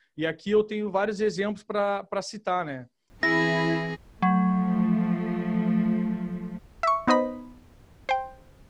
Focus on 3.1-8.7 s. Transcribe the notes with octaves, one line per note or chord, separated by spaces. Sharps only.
E3 C4 E4 G#4 A#6
F3 F#3 A3
E5 C#6
B3 D#4 C5 D#5 B5
C5 G5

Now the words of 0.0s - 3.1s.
E aqui eu tenho vários exemplos para citar, né?